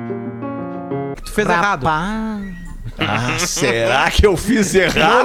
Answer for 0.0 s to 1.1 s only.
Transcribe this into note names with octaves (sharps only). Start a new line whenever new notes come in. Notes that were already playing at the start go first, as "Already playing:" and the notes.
Already playing: A#2
G3
A#2
C#4
F3
F3
C#3